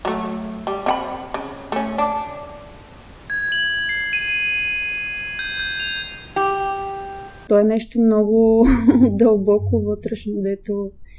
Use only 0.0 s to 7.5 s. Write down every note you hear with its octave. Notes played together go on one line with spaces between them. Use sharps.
F#3 A3
G3
C4 F#5 B5
C#3
A3 C#4
D4
G#6
F#7
C7
D#7
G6
G6
F7
G4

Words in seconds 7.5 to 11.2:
То е нещо много дълбоко вътрешно, дето